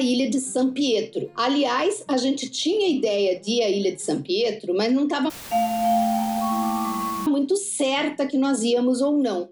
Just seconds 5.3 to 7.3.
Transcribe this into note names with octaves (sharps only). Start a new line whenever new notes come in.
A3 F5
A3 G5
G5
A#3 A5
C#6
E4
D6
G3 C#6
C#6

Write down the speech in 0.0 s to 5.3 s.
ilha de São Pietro. Aliás, a gente tinha ideia de ir à ilha de São Pietro, mas não estava